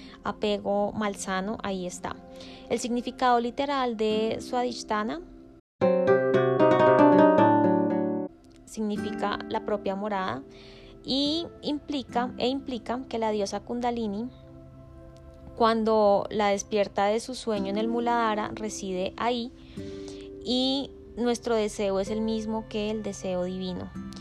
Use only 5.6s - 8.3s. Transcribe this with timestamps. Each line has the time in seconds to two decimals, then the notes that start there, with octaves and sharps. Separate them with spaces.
5.81 F#3 C4
6.07 C3 G4
6.34 C3 F#4
6.59 C3 D#4
6.71 F#4
6.79 D#4
6.86 C3
6.99 D4
7.12 F#3
7.18 D#4
7.38 A2 D4
7.64 F#3
7.90 F#3